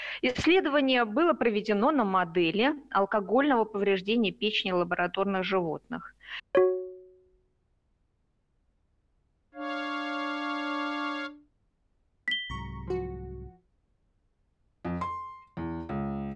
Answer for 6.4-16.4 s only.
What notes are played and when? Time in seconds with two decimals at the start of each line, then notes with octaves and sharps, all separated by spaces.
6.55 F#4 C#5
9.55 D4 C#5 F5
12.28 B6 G7
12.50 C2 G#2 F#3 A#5 C#6
12.87 F3 F#4
14.85 F2
15.01 C6
15.57 E2
15.89 C#2